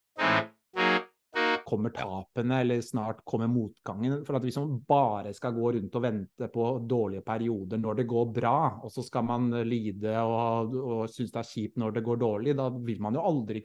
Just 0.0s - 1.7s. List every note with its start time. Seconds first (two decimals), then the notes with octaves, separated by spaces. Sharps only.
0.18 A2 E3 G#3 C4 D#4
0.75 F#3 A#3 D#4 G#4
1.35 A#3 D#4 F#4